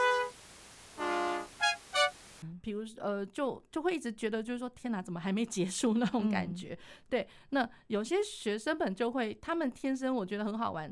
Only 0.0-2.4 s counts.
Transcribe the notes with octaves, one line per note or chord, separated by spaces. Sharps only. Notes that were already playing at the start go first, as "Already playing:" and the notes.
Already playing: G#4 B4
G#3 D4 F4
F5 G#5
D5 F#5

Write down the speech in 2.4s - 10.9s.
比如呃，就就会一直觉得就是说，天哪，怎么还没结束那种感觉？对，那有些学生们就会，他们天生我觉得很好玩。